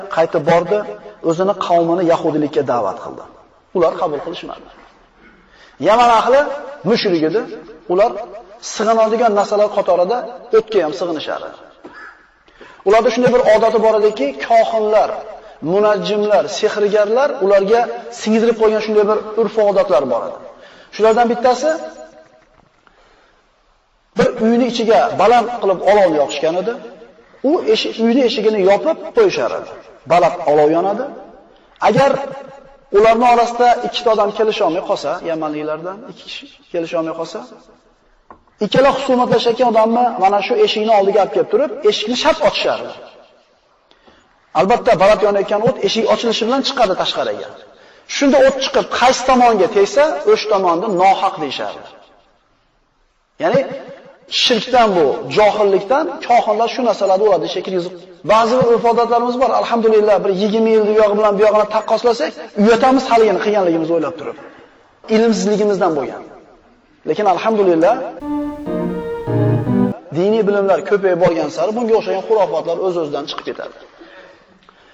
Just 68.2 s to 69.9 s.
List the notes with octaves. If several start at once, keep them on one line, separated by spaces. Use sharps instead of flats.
D4
F3 A#3 D#4
A#4
A#2 D3 D#4 G#4
B2 G3 B3